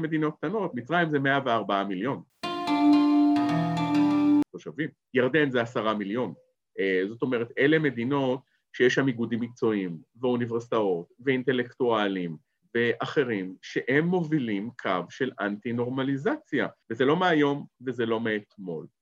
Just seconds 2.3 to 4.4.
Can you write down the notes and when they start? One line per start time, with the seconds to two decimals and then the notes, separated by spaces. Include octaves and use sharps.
2.43 F4
2.67 D4
2.93 F4
3.36 B2
3.49 E2
3.77 D4
3.95 G3
4.10 D4